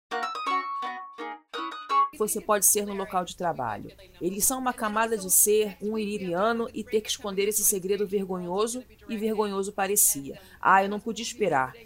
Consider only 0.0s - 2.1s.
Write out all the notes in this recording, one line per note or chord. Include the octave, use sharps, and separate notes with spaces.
A#3 D#4 F#4 F#6
E6
D#6
C#4 F#4 C#6 E6
B3 D#4 F#4
A#3 D#4 G#4
A#3 C#4 E4 D#6 F#6
D#6 F#6
C#4 G#4 C#6 E6